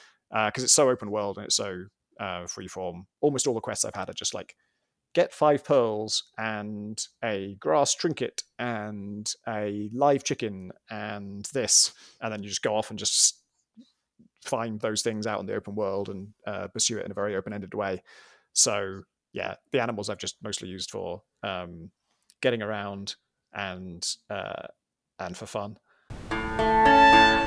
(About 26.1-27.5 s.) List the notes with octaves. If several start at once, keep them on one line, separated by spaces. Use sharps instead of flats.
A2
A3
C#4 A5
A2